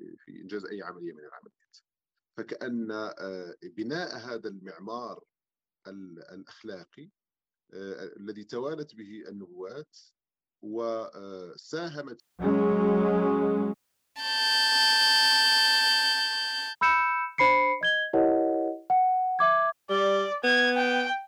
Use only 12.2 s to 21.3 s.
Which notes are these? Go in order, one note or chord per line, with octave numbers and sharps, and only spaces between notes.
F#3 G#3 C#4
A5 G6
B5 E6 G6 C#7 E7
D4 C5 B5 C7 C#7
D#5 G#6 G7
E4 G4 A#4 C#5 D#5 F#5
F#5
E5 D6 G#6
G3 D5
B3 G#6
G5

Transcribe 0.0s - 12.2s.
في إنجاز أي عملية من العمليات. فكأن بناء هذا المعمار الأخلاقي الذي توالت به النبوات وساهمت